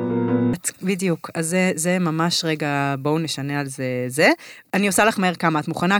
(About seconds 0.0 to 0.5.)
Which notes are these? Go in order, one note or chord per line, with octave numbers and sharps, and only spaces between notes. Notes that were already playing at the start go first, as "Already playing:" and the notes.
Already playing: A#2 F#3 B3
A#3
A#2 B3